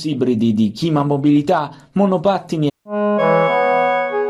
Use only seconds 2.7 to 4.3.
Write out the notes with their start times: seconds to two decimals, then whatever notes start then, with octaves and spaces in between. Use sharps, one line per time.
2.88 G#3
3.18 E3 C#5
3.48 B3
4.11 G#4